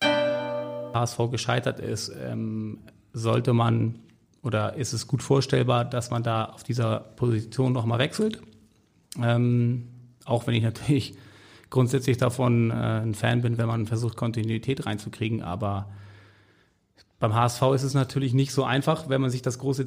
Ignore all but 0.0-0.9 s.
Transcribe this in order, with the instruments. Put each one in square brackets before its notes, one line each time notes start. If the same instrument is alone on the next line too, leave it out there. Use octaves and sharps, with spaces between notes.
[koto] B2 B3 D4 G5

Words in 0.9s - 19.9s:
HSV gescheitert ist, ähm, sollte man oder ist es gut vorstellbar, dass man da auf dieser Position nochmal wechselt. Ähm, auch wenn ich natürlich grundsätzlich davon äh, ein Fan bin, wenn man versucht, Kontinuität reinzukriegen. Aber beim HSV ist es natürlich nicht so einfach, wenn man sich das große